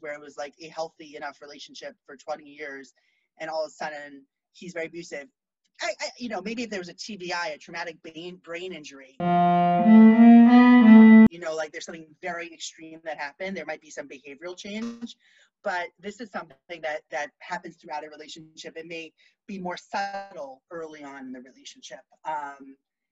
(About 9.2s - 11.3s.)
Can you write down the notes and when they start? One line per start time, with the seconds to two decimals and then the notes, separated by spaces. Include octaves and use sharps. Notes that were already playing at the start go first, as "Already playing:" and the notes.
Already playing: F3
9.81 A3
10.14 A#3
10.49 B3
10.83 A3